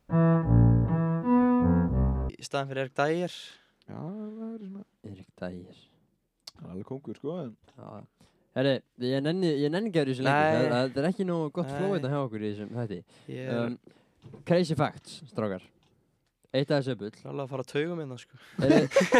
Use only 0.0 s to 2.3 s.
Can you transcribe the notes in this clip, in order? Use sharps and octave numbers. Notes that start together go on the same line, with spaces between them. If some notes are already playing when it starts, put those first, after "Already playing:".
E3
A#1
E3
B3
F2
C2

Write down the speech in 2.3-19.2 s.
staðan fyrir Erik Dyer Já, það er svona Erik Dægir. Er alveg kongur sko en Já. Herri, ég nenni, ég nenni ekki að þessu lengur. Það, það er ekki nógu gott flóið þetta hjá okkur í þessum hætti. Er Um, crazy facts, strákar. Eitt af þessu er bull. klálega að fara að tauga minna sko Er